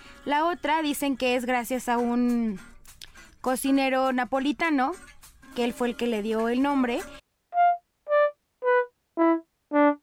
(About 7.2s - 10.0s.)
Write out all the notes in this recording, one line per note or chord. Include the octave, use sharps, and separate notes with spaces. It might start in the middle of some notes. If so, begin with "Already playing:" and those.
F5
D5
B4
E4
D4